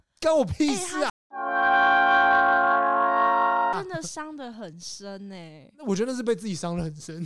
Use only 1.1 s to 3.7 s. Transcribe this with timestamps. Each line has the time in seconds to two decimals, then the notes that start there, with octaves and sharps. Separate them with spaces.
1.33 A3 C#4 F4 G5
2.62 G#5
2.94 A#5